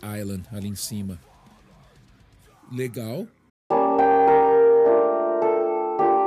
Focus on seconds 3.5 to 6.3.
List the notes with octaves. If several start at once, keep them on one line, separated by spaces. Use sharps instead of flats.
G3 A#3 C#4 A5
G5
A#4
A3 D4 F4
A4
A#3 D4 F4 G4